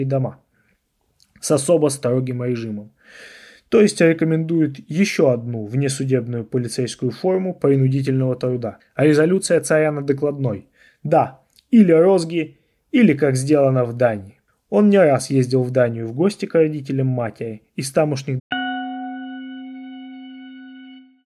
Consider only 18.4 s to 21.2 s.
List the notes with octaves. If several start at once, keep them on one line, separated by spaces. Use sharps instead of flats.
C4 F#5